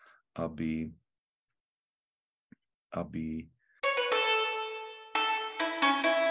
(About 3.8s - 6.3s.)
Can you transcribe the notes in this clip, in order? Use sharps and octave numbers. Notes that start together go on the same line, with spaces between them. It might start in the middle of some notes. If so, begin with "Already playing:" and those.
C#5
B4
A4
A4
E4
C#4
E4